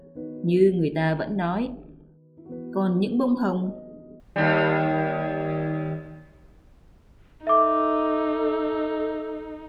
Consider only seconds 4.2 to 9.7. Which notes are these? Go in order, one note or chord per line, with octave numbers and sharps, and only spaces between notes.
D#2 G3
D#4 A4 E5 D6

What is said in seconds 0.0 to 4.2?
Như người ta vẫn nói. Còn những bông hồng?